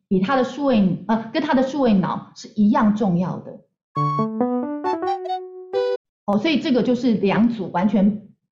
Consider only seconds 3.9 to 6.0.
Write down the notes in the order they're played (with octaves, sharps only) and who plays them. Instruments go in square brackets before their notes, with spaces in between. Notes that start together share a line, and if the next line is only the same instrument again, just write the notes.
[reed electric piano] D3 [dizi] C#6
[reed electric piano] A3
B3
D4
[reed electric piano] F#4 [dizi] A5
[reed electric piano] E4
[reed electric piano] F#4 [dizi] G5
[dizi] E5
F#5
[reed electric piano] G4 [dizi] B4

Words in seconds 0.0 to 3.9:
比他的数位呃，跟他的数位脑是一样重要的